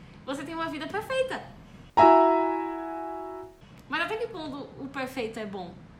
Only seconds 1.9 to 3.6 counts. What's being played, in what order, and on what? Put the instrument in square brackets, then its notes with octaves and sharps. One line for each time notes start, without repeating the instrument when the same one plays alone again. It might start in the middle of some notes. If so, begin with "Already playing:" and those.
[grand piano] E4 F#4 E5 G#5 A#5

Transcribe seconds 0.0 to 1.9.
Você tem uma vida perfeita.